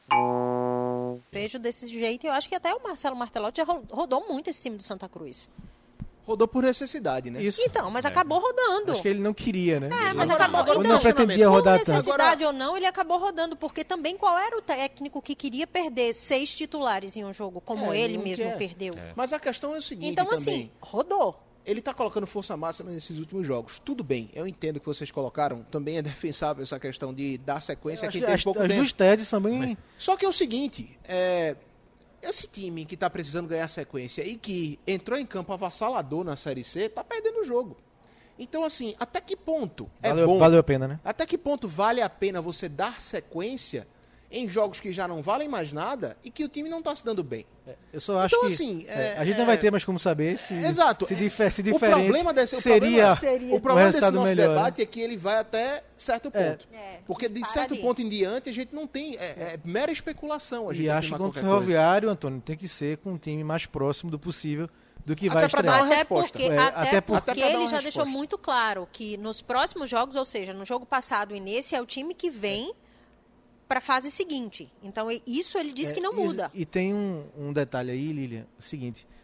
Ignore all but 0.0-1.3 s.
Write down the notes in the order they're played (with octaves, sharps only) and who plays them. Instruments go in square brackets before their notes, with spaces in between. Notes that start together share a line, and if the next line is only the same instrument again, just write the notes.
[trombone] B2 [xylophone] G#5 A5 C6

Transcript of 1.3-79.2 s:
vejo desse jeito. E eu acho que até o Marcelo Martelotti já ro- rodou muito esse time do Santa Cruz. Rodou por necessidade, né? Isso. Então, mas acabou rodando. Acho que ele não queria, né? É, mas Agora- acabou. agora Ou então, não pretendia por rodar tanto. necessidade ou não, ele acabou rodando, porque também qual era o técnico que queria perder seis titulares em um jogo, como É, ele mesmo quer. perdeu? Mas a questão é o seguinte Então, também. assim, rodou. Ele tá colocando força máxima nesses últimos jogos. Tudo bem, eu entendo que vocês colocaram. Também é defensável essa questão de dar sequência a quem pouco as tempo. teses bem. Só que é o seguinte, é, esse time que tá precisando ganhar sequência e que entrou em campo avassalador na Série C, tá perdendo o jogo. Então, assim, até que ponto é valeu, bom? valeu a pena, né? Até que ponto vale a pena você dar sequência em jogos que já não valem mais nada e que o time não tá se dando bem? Eu só acho Então, que. assim, é, é- a gente é- não vai ter mais como saber se. Exato. Se, difer, se O diferente. problema desse, o seria. problema, Seria. o problema desse nosso melhor, né? debate é que ele vai até certo É. ponto. É, Porque de para certo ali. ponto em diante a gente não tem. É, é mera especulação a gente E acho que contra o. Ferroviário, Antônio, tem que ser com um time mais próximo do possível do que Até vai pra estrear. dar uma Até resposta. porque, É, até até por- porque Até ele já resposta. deixou muito claro que nos próximos jogos, ou seja, no jogo passado e nesse, é o time que vem para a fase seguinte. Então, e- isso ele disse É, que não e- muda. E, tem um, um detalhe aí, Lilian, o seguinte.